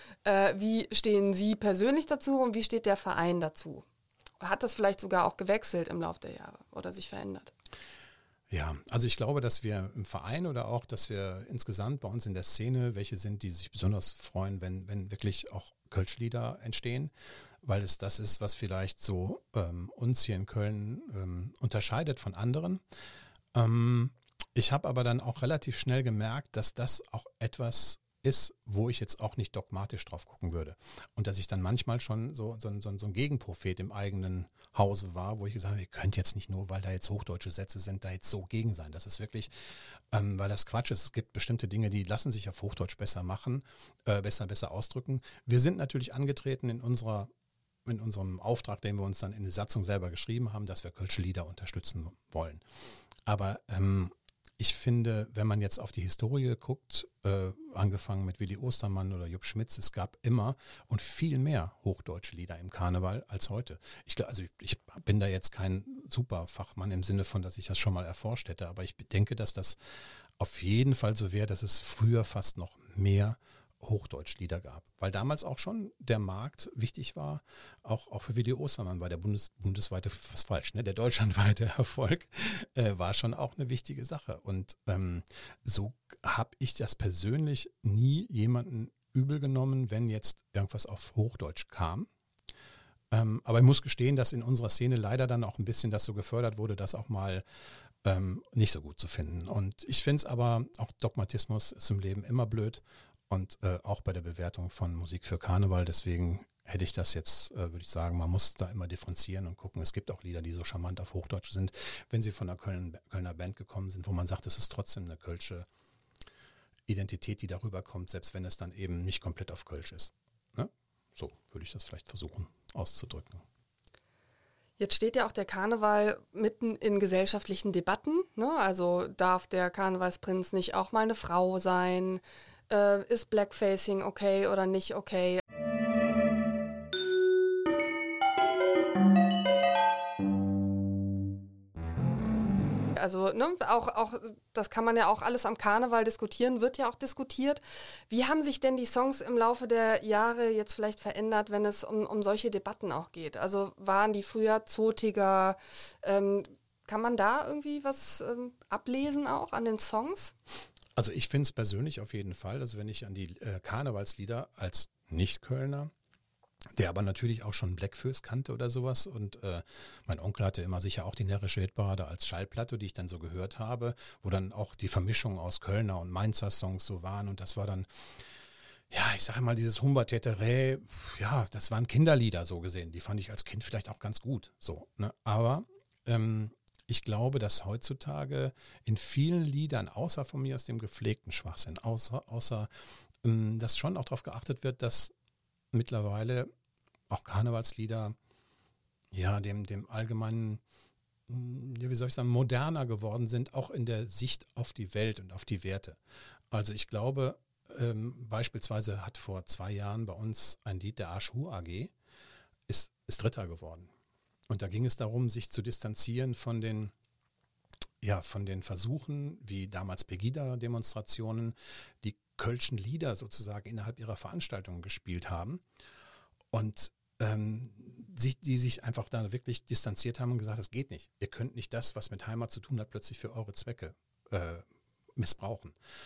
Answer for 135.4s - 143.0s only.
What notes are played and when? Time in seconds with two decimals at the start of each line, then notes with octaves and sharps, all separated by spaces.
135.51 D#2 A3 D5 E5
136.93 F#4
137.66 E4
137.80 C#7
138.21 G5
138.38 F#4
138.60 C#5
138.75 E4
138.95 G3
139.16 F5
139.31 F#7
139.45 C#5
139.63 F5
139.75 A5
140.19 G2
141.76 E2
141.97 C3 F3 G3 A3
142.16 B1 F#3 A3
142.42 G1 G3
142.58 G#2 B2 D3 E3